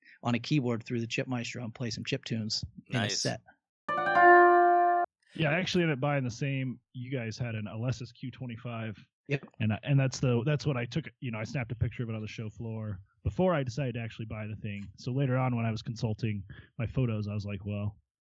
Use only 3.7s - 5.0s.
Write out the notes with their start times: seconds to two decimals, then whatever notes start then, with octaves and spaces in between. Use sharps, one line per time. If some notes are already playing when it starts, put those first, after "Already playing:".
3.88 D5
3.97 F#5
4.06 G5
4.15 F4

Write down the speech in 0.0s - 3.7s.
on a keyboard through the chip maestro and play some chip tunes in a set.